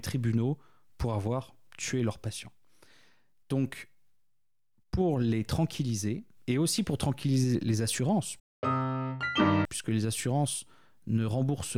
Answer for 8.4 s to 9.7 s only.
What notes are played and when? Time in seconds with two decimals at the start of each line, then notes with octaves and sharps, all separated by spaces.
8.63 C3 D#6
9.21 F6 B6
9.35 G2 D#3 D#4 D6 E7 G7